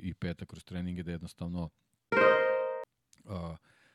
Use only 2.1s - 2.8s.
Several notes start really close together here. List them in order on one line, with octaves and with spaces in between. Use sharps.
A#4 C5 D#5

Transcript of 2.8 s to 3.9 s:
uh,